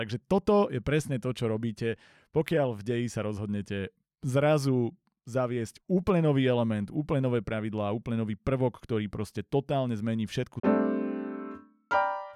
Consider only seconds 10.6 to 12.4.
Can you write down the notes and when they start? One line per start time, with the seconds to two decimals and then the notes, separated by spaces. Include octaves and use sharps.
10.63 G3 A3 C4 D4
11.91 D5 G5 A#5 B5 F6